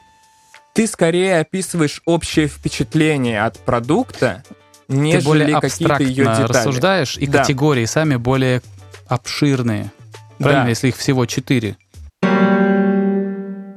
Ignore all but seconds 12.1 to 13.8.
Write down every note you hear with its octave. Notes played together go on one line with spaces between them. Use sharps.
F#3 G3 A#3 C#5